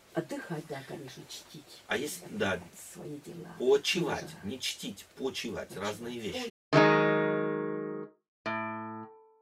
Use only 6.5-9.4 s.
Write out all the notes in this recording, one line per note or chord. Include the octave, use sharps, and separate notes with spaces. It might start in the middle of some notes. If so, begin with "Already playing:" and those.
D#3 F#3 G#3 D#4
A2